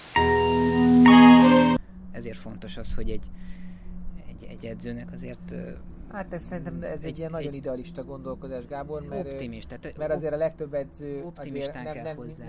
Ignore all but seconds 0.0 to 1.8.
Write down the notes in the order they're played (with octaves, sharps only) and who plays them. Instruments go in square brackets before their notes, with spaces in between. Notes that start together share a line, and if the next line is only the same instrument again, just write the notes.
[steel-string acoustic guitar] E2 B2 [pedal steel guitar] A#5
[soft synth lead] B3
[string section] G#4 D#5 [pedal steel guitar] A#5 C#6
[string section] D4 C5